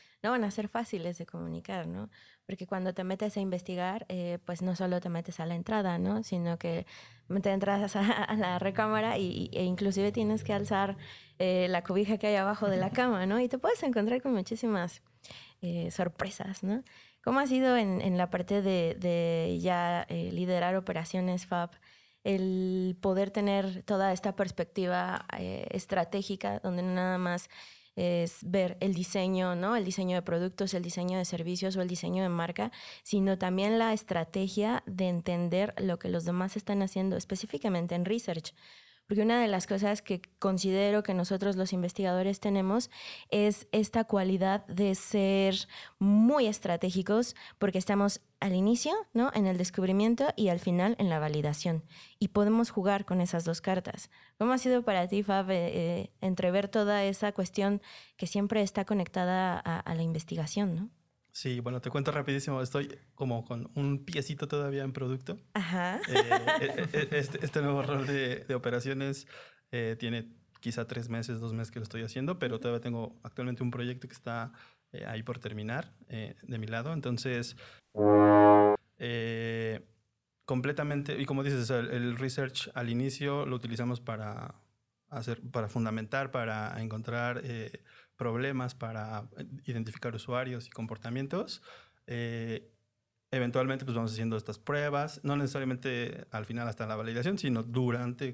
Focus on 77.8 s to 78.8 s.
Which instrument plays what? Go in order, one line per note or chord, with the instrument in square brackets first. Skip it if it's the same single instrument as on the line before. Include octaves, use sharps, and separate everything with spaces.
[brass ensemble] G#2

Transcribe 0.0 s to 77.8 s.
no van a ser fáciles de comunicar, ¿no? Porque cuando te metes a investigar, eh, pues no solo te metes a la entrada, ¿no? Sino que te entras a, la recámara y, e inclusive tienes que alzar eh, la cobija que hay abajo de la cama, ¿no? Y te puedes encontrar con muchísimas eh, sorpresas, ¿no? ¿Cómo ha sido en, la parte de, de ya liderar operaciones FAB? el poder tener toda esta perspectiva estratégica, donde no nada más es ver el diseño, ¿no? El diseño de productos, el diseño de servicios o el diseño de marca, sino también la estrategia de entender lo que los demás están haciendo, específicamente en research. Porque una de las cosas que considero que nosotros los investigadores tenemos es esta cualidad de ser muy estratégicos porque estamos al inicio, ¿no? En el descubrimiento y al final en la validación. Y podemos jugar con esas dos cartas. ¿Cómo ha sido para ti, Fab, eh, eh, entrever toda esa cuestión que siempre está conectada a, la investigación, ¿no? Sí, bueno, te cuento rapidísimo. Estoy como con un piecito todavía en producto. Ajá. Eh, este, este, nuevo rol de, de operaciones tiene quizá tres meses, dos meses que lo estoy haciendo, pero todavía tengo actualmente un proyecto que está ahí por terminar de mi lado. Entonces,